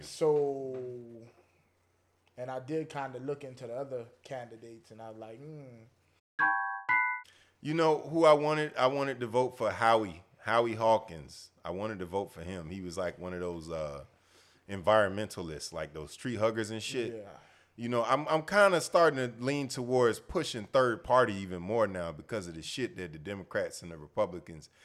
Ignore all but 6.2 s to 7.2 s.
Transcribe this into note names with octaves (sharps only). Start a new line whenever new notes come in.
G5 A5 B5 C#6 G6 G#6
A5 B5 F#6 B6 C7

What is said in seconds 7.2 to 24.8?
You know who I wanted? I wanted to vote for Howie, Howie Hawkins. I wanted to vote for him. He was like one of those uh, environmentalists, like those tree huggers and shit. Yeah. You know, I'm I'm kind of starting to lean towards pushing third party even more now because of the shit that the Democrats and the Republicans.